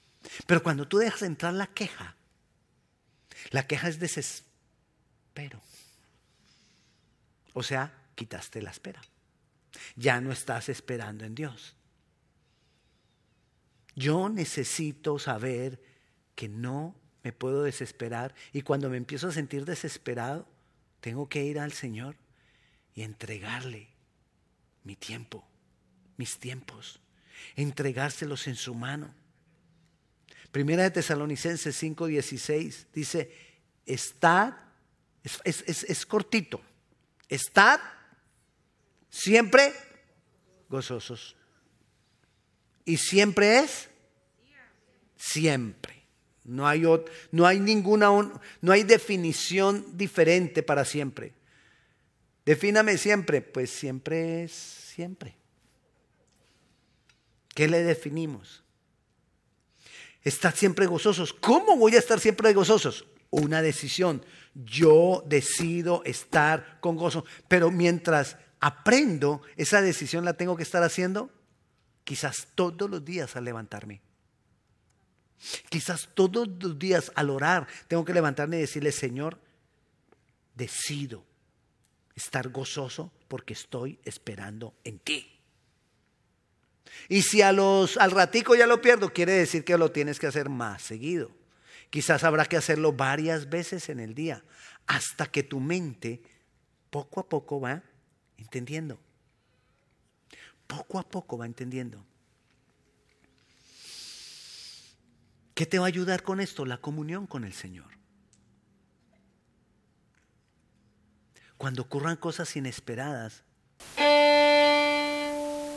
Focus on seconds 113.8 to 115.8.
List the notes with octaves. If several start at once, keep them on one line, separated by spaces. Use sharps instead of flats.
D4 D5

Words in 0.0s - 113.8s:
Pero cuando tú dejas entrar la queja, la queja es desespero. O sea, quitaste la espera. Ya no estás esperando en Dios. Yo necesito saber que no me puedo desesperar y cuando me empiezo a sentir desesperado, tengo que ir al Señor y entregarle mi tiempo, mis tiempos, entregárselos en su mano. Primera de Tesalonicenses 5:16 dice, estad, es, es cortito, estad siempre gozosos. Y siempre es siempre. No hay, no hay ninguna, no hay definición diferente para siempre. Defíname siempre, pues siempre es siempre. ¿Qué le definimos? Estar siempre gozosos. ¿Cómo voy a estar siempre gozosos? Una decisión. Yo decido estar con gozo. Pero mientras aprendo, esa decisión la tengo que estar haciendo quizás todos los días al levantarme. Quizás todos los días al orar tengo que levantarme y decirle, Señor, decido estar gozoso porque estoy esperando en ti. Y si a los, al ratico ya lo pierdo, quiere decir que lo tienes que hacer más seguido. Quizás habrá que hacerlo varias veces en el día, hasta que tu mente poco a poco va entendiendo. Poco a poco va entendiendo. ¿Qué te va a ayudar con esto? La comunión con el Señor. Cuando ocurran cosas inesperadas,